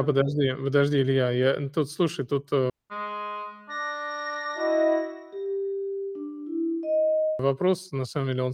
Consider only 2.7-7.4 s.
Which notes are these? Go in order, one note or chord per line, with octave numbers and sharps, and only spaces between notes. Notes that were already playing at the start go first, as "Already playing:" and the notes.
G#3
D4 A#6
E4 F#4 D#5
G4
D4
E4
D#5